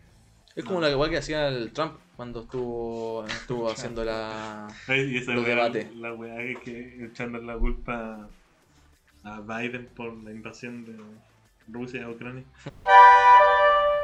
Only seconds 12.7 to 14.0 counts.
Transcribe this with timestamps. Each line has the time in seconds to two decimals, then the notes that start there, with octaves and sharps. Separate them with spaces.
12.88 B4 D5 G5 B5
13.39 D5